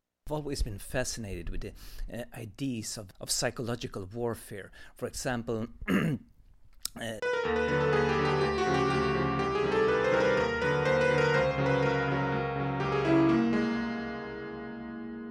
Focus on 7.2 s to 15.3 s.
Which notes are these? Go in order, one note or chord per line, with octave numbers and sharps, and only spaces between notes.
B4
A#4
D#2 A4
B4
D3 F#3 B4
A4
D#2 G#4
G4
D3 F#3
G4
D2 G4
F#4
C#3 F3
G4
D2 G4
C#3 F3
C2 G4
G#4
C3 D#3 G3
A4
C2 B4
C5
C3 D#3 G3 A#4
B4
D#2 A#4
D3 F#3 B4
D#2 C5
B4
D3 F#3
A#4
C#2 C5
C5
C#3 F#3
B4
C#2 A#4
C#3 F#3
C#2
C#3 F#3
C#2 G4
G#4
C#3 F#3 E4
C2 A#3
G#3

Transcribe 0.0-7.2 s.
I've always been fascinated with the uh, ideas of, of psychological warfare. For example, uh,